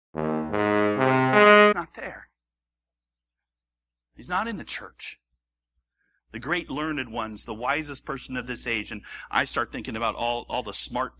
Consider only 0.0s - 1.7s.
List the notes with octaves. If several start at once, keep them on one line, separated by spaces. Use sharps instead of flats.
D#2
G#2
C3
G#3